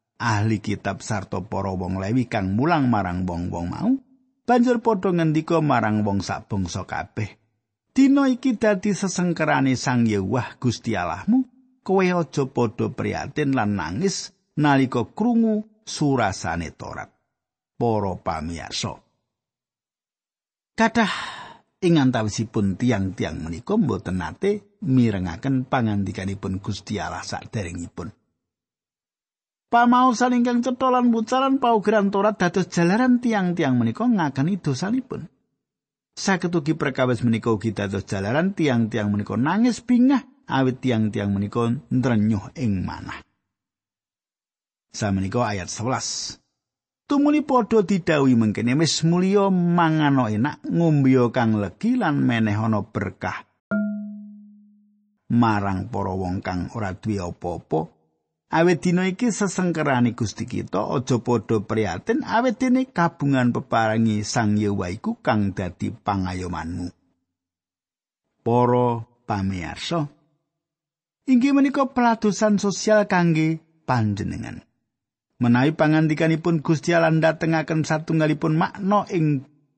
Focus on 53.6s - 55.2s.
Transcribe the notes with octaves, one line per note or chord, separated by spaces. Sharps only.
G#3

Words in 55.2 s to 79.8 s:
marang para wong kang ora duwe apa-apa Awet dina iki sesengkerane Gusti kita aja padha prihatin awet dene kabungan peparangi Sang Yewa iku kang dadi pangayomanmu. Para pamirsa, inggih menika peladosan sosial kangge panjenengan. Menawi pangandikanipun Gusti Allah ndatengaken satunggalipun makna ing